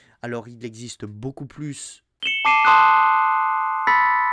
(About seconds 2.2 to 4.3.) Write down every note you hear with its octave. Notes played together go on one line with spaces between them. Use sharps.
C#7 E7 F#7 G7
A5 D6 C7 D#7 E7
A5 C6 D#6 E6 F#6
B5 E6 A6 B6 C#7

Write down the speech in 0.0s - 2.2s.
Alors il existe beaucoup plus